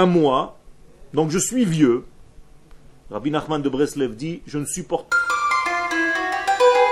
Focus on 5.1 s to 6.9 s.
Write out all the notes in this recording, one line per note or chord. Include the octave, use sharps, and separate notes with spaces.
F6
D6
C6
F4
E4
F#4
G4
G5
B4
G#4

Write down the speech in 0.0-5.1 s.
moi, donc je suis vieux. Rabbi Nachman de Breslev dit Je ne supporte